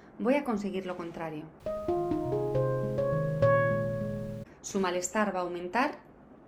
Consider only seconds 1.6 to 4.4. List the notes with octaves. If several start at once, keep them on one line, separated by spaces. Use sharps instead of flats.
G#3 D#5
F4
D#3
D#4
C3
G#4
C3 C5
G#3
C#5
D#3
A#2 C#5
G#3
G#3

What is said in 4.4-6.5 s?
Su malestar va a aumentar